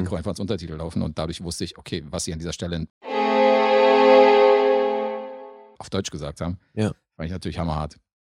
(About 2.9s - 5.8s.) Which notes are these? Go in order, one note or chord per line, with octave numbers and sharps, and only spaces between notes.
A3 C4 G#4